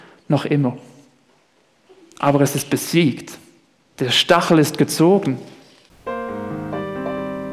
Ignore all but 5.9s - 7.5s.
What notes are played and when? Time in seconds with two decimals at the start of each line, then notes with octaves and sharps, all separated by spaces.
6.06 A#3 C5
6.28 G#2
6.50 D#3
6.73 G3 D5
6.95 C4
7.06 D5
7.17 G3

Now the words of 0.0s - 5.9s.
noch immer. Aber es ist besiegt. Der Stachel ist gezogen.